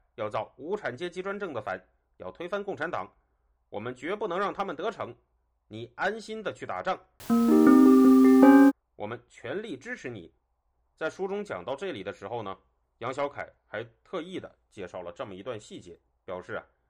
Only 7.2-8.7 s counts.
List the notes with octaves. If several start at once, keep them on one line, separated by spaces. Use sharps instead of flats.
A#3
D#4 G4
C4
G4
C4
G4
C#4 C5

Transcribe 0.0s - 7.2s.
要造无产阶级专政的反，要推翻共产党，我们绝不能让他们得逞。你安心的去打仗，